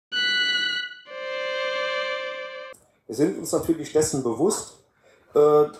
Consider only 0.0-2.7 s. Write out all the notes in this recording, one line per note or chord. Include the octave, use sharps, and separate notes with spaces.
F#6 B6
C5 D5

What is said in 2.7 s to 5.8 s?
Wir sind uns natürlich dessen bewusst, äh,